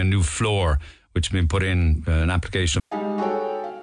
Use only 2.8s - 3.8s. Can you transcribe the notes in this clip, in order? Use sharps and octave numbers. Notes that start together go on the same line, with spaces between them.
G3 G#3 D#4 G#4 F5
F#4 G#4 A4 C#5 G5
F5